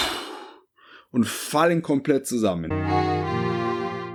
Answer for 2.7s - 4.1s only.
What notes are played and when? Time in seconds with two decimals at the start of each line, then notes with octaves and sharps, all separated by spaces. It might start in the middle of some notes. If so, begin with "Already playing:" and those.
Already playing: F#2 D#3
2.85 F#4 G#4
3.26 A#2 F3 F4 G4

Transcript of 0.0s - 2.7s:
und fallen komplett zusammen.